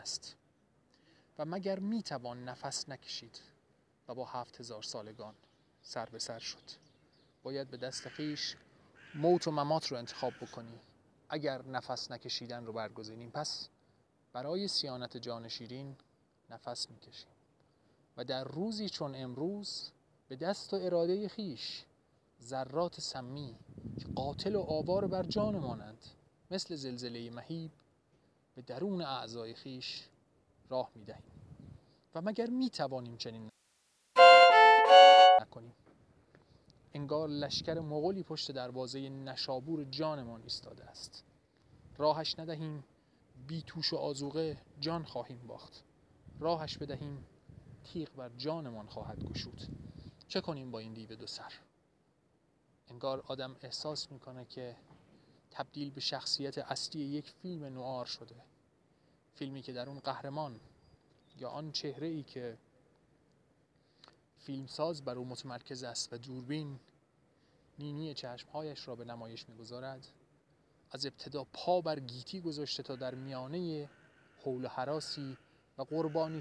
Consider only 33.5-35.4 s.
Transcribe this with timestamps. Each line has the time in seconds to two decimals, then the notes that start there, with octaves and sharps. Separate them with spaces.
34.18 C5 F5
34.52 A4
34.87 C#5 F#5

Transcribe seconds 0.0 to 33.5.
است. و مگر می توان نفس نکشید و با هفت هزار سالگان سر به سر شد؟ باید به دست خیش موت و ممات رو انتخاب بکنی. اگر نفس نکشیدن رو برگزینیم پس برای سیانت جان شیرین نفس می‌کشیم و در روزی چون امروز به دست و اراده خیش ذرات سمی که قاتل و آوار بر جان مانند مثل زلزله مهیب به درون اعضای خیش راه می‌دهیم و مگر می‌توانیم چنین